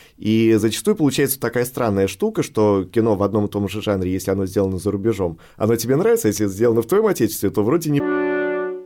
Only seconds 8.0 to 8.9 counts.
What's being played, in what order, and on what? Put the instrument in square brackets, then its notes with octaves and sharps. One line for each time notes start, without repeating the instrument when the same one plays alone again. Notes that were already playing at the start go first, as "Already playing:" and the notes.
Already playing: [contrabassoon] F#3 [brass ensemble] D4